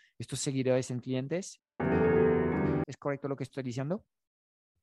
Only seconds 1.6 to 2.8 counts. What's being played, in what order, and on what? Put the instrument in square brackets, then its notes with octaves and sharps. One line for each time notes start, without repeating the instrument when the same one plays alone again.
[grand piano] F#1 E2 B2 F#3 [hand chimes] G4
[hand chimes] A4
G4
F#4
[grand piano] E2 D3 G3 [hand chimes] G4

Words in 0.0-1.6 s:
estos seguidores en clientes.